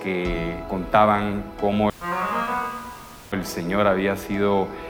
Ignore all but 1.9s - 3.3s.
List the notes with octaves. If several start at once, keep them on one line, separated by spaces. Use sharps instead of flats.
F3
F#3
G#3
A#3
B3